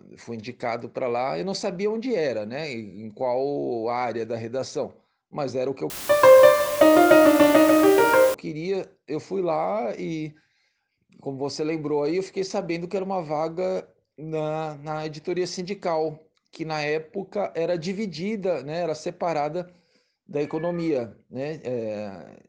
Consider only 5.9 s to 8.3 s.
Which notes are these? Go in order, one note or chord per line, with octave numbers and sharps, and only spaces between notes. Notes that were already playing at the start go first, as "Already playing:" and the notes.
D5
C5
D5
D#4
F4
D#4
D4
D4
D#4
D#4
G4
A#4
C5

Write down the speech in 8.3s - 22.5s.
queria. Eu fui lá e, como você lembrou aí, eu fiquei sabendo que era uma vaga na, na editoria sindical, que na época era dividida, né, era separada da economia, né? É,